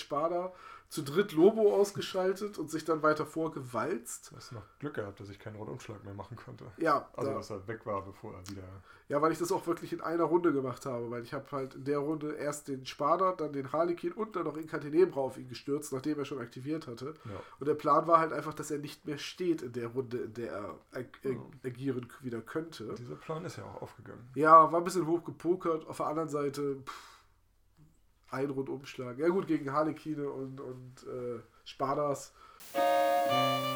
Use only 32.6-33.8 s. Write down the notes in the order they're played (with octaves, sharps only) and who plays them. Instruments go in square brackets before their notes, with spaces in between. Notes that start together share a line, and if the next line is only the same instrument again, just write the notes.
[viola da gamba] D#4 [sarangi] C#5 [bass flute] F5
[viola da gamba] C3 [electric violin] D5